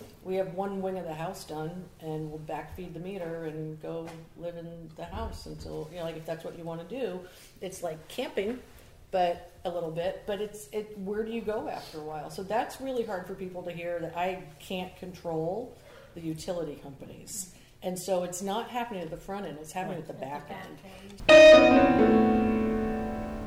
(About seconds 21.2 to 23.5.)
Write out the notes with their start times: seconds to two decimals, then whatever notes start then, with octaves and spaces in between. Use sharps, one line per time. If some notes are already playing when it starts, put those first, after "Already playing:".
21.29 D4 E4 D#5
21.52 B3 C#4
21.71 C4
21.76 B3 C#4
21.99 A3 B3